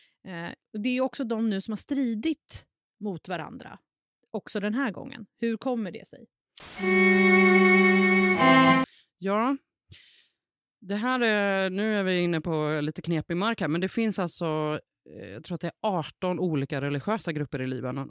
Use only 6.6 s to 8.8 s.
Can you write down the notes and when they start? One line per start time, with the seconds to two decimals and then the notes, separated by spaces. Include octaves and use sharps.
6.79 G3 F#4
8.35 E3 C4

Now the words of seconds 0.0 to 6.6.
Eh, det är också de nu som har stridit mot varandra, också den här gången. Hur kommer det sig?